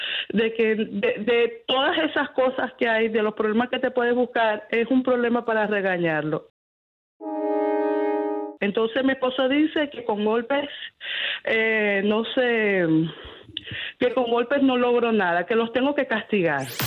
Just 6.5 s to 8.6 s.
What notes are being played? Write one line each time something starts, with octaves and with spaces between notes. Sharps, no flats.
D4 D#4 G#4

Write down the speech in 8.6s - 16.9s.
Entonces mi esposo dice que con golpes, eh, no sé, que con golpes no logro nada, que los tengo que castigar.